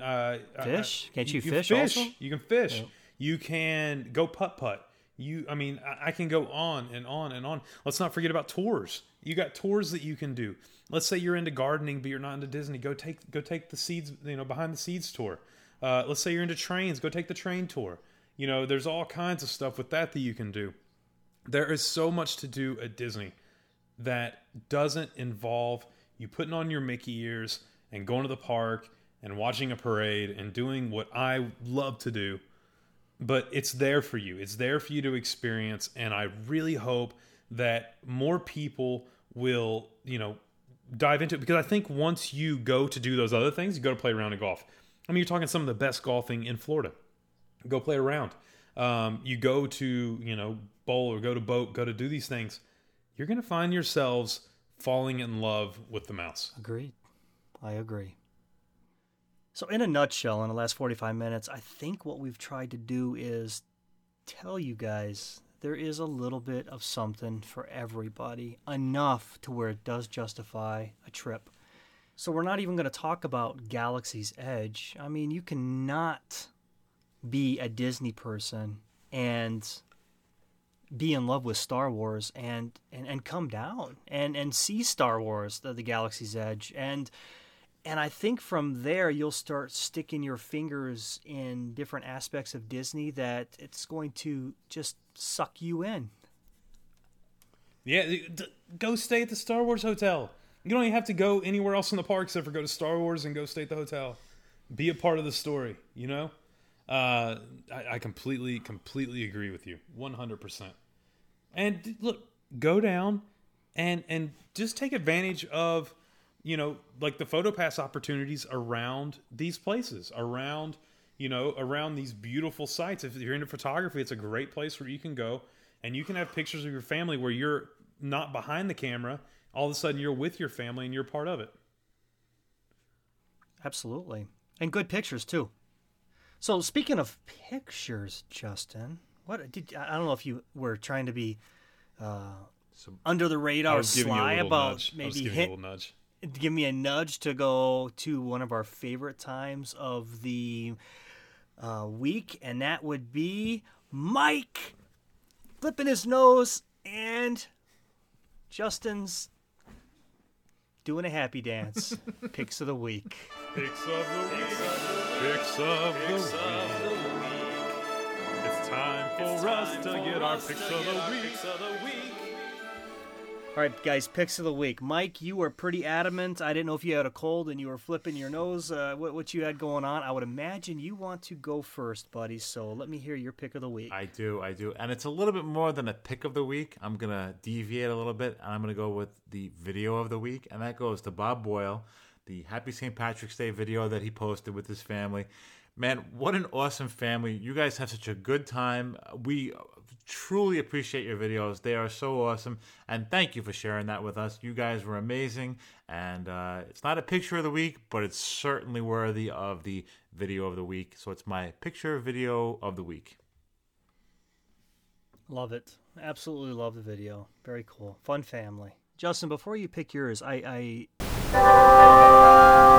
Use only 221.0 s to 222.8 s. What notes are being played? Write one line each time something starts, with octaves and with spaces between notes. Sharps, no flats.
C4 G4 B4 D5
B4 D5
B4
B4 D5
C5 D#5
D#5 G5
F5 G#5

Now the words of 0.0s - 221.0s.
uh, uh, Fish? Can't you can fish also? you can fish. You can go putt putt. You i mean I, I can go on and on and on. Let's not forget about tours. You got tours that you can do. Let's say you're into gardening but you're not into disney. Go take go take the seeds you know behind the seeds tour uh, let's say you're into trains go take the train tour you know there's all kinds of stuff with that that you can do there is so much to do at disney that doesn't involve you putting on your Mickey ears and going to the park and watching a parade and doing what I love to do. But it's there for you. It's there for you to experience. And I really hope that more people will, you know, dive into it because I think once you go to do those other things, you go to play around in golf. I mean, you're talking some of the best golfing in Florida. Go play around. Um, you go to, you know, bowl or go to boat, go to do these things you're going to find yourselves falling in love with the mouse. Agreed. I agree. So, in a nutshell, in the last 45 minutes, I think what we've tried to do is tell you guys there is a little bit of something for everybody, enough to where it does justify a trip. So, we're not even going to talk about Galaxy's Edge. I mean, you cannot be a Disney person and be in love with Star Wars and, and, and come down and, and see Star Wars, the, the Galaxy's Edge. And and I think from there you'll start sticking your fingers in different aspects of Disney that it's going to just suck you in. Yeah, go stay at the Star Wars hotel. You don't even have to go anywhere else in the park except for go to Star Wars and go stay at the hotel. Be a part of the story, you know? Uh, I, I completely, completely agree with you. 100%. And look, go down and and just take advantage of, you know, like the photo pass opportunities around these places, around, you know, around these beautiful sites. If you're into photography, it's a great place where you can go and you can have pictures of your family where you're not behind the camera. All of a sudden, you're with your family and you're part of it. Absolutely. And good pictures too. So speaking of pictures, Justin, what did I don't know if you were trying to be uh, under the radar was giving you a sly about nudge. Maybe giving a hit, little nudge. give me a nudge to go to one of our favorite times of the uh, week, and that would be Mike flipping his nose and Justin's doing a happy dance. Picks of the week. Picks of the week. Picks of the week. It's time for us to get our picks of the week. All right, guys, picks of the week. Mike, you were pretty adamant. I didn't know if you had a cold and you were flipping your nose, uh, what, what you had going on. I would imagine you want to go first, buddy. So let me hear your pick of the week. I do, I do. And it's a little bit more than a pick of the week. I'm going to deviate a little bit, and I'm going to go with the video of the week, and that goes to Bob Boyle, the Happy St. Patrick's Day video that he posted with his family. Man, what an awesome family. You guys have such a good time. We truly appreciate your videos. They are so awesome. And thank you for sharing that with us. You guys were amazing. And uh, it's not a picture of the week, but it's certainly worthy of the video of the week. So it's my picture video of the week. Love it. Absolutely love the video. Very cool. Fun family. Justin, before you pick yours, I, I